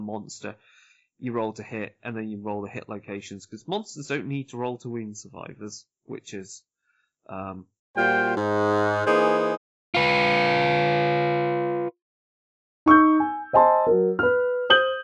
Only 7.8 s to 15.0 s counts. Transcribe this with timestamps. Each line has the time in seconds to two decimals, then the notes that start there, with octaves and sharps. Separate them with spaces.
7.96 A#2 G3 F4 F#4 C5 G5
8.37 G#2 D#4
9.06 E3 A#3 D#4 G#4 C5
9.95 F4 B4
12.86 D#4 C#6 E6 G6
13.20 G#5
13.53 C5 D#5 G#5 A5 C6
13.87 F#3 A#4
14.19 B4 F6
14.70 C5 D#6 G6 F#7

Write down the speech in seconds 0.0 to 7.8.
monster, you roll to hit and then you roll the hit locations because monsters don't need to roll to wound survivors, which is um,